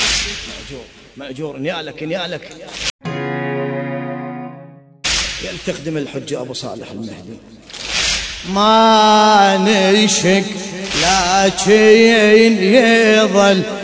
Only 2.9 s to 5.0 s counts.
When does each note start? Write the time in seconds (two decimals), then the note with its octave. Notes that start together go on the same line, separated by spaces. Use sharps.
3.05 C#3 E3 B3 F4 G#4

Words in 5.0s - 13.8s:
يا تخدم الحجة أبو صالح المهدي. ما نشك لكن يظل